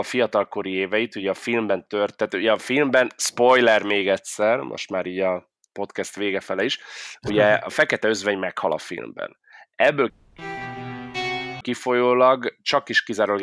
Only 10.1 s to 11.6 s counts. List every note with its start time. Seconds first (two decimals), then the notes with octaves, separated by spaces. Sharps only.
10.39 E3 G4
10.57 B2
10.77 B2
11.14 C3 F#4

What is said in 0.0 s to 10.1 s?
fiatalkori éveit, ugye a filmben tört, tehát ugye a filmben, spoiler még egyszer, most már így a podcast vége fele is, ugye a fekete özvegy meghal a filmben. Ebből